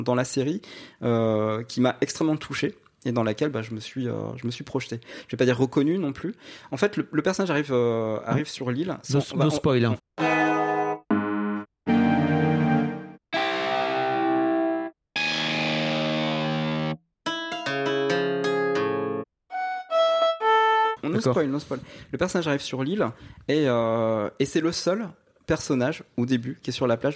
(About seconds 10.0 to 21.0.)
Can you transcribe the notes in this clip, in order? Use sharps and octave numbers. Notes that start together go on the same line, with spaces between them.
G#2 D#3 B3
G#2
F#2 D3 D#3 A#3 G5
E4 G4
D#2 G#5
E4
F5
C#3
E4
F3
G#4
A2
F#5
E5
A4